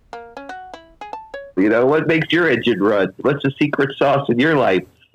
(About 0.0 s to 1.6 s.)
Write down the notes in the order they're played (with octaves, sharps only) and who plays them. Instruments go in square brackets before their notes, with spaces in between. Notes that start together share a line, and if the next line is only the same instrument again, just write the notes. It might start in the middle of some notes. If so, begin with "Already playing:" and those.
[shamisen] A#3
C#4
F#4
E4
G#4
A5
C#5